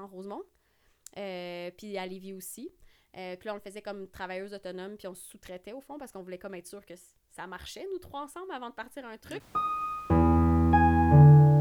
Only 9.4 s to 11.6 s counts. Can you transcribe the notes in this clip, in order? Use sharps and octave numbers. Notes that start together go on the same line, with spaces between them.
D#6
E2
G#5
D3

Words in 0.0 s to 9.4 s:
dans Rosemont. Euh, puis à Lévis aussi. Euh, puis là, on le faisait comme travailleuse autonome, puis on se sous-traitait au fond parce qu'on voulait comme être sûr que ça marchait, nous trois ensemble, avant de partir un truc.